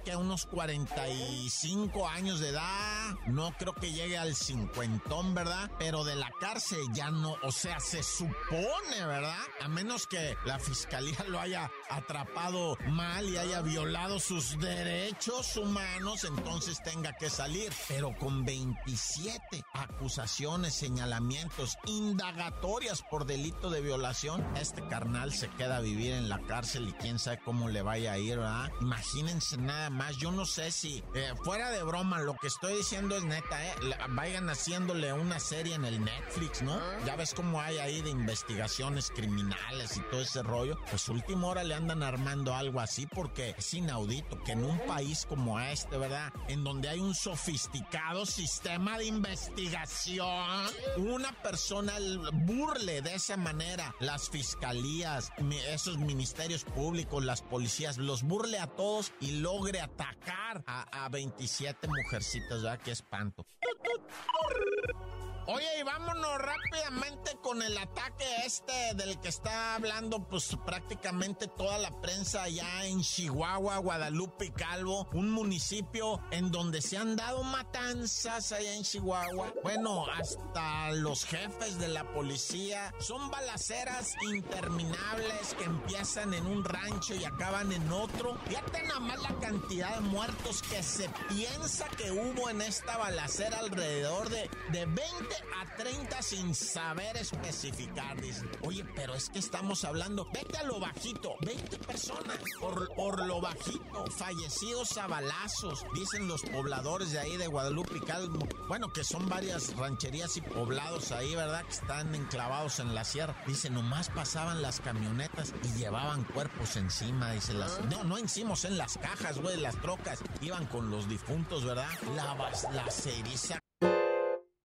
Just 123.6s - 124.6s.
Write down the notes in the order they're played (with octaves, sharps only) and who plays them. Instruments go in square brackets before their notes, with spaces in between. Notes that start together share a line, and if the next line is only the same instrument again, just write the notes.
[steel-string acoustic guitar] F4 G#4 B4 C5 D5 A5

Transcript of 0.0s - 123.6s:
que unos 45 años de edad, no creo que llegue al cincuentón, ¿verdad? Pero de la cárcel ya no, o sea, se supone, ¿verdad? A menos que la fiscalía lo haya atrapado mal y haya violado sus derechos humanos, entonces tenga que salir. Pero con 27 acusaciones, señalamientos, indagatorias por delito de violación, este carnal se queda a vivir en la cárcel y quién sabe cómo le vaya a ir, ¿verdad? Imagínense nada más, yo no sé si eh, fuera de broma, lo que estoy diciendo es neta, ¿eh? Vayan haciéndole una serie en el Netflix, ¿no? Ya ves cómo hay ahí de investigaciones criminales y todo ese rollo, pues última hora le andan armando algo así porque es inaudito que en un país como este, ¿verdad? En donde hay un sofisticado sistema de investigación, una persona burle de esa manera las fiscalías, esos ministerios públicos, las policías, los burle a todos y logre atacar a, a 27 mujercitas, ¿verdad? Qué espanto. Oye, y vámonos rápidamente con el ataque este del que está hablando pues prácticamente toda la prensa allá en Chihuahua, Guadalupe y Calvo, un municipio en donde se han dado matanzas allá en Chihuahua. Bueno, hasta los jefes de la policía son balaceras interminables que empiezan en un rancho y acaban en otro. Fíjate nada más la cantidad de muertos que se piensa que hubo en esta balacera alrededor de, de 20 a 30 sin saber especificar. Dicen, oye, pero es que estamos hablando, vete a lo bajito, 20 personas por, por lo bajito, fallecidos a balazos, dicen los pobladores de ahí de Guadalupe y Calmo. Bueno, que son varias rancherías y poblados ahí, ¿verdad? Que están enclavados en la sierra. Dice, nomás pasaban las camionetas y llevaban cuerpos encima, dice las. No, no encima, en las cajas, güey, las trocas. Iban con los difuntos, ¿verdad? La, la ceriza